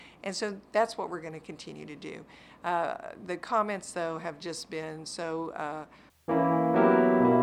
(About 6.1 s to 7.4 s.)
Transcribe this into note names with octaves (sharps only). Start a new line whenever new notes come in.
E3 A#3 C#4 E4
F#3 B3 E4 G4 A#4
B2 A#3 E4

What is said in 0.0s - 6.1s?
And so that's what we're going to continue to do. Uh, the comments, though, have just been so, uh,